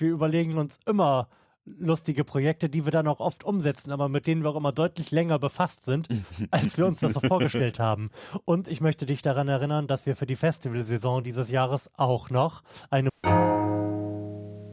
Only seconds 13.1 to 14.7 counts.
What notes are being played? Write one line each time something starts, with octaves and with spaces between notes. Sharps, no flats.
G#2 F3 D#4 F#5